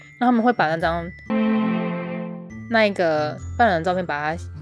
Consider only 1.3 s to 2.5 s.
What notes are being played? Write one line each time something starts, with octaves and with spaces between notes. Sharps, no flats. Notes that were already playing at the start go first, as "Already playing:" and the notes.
Already playing: A3 C4
C3 F3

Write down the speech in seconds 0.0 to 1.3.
那他们会把那张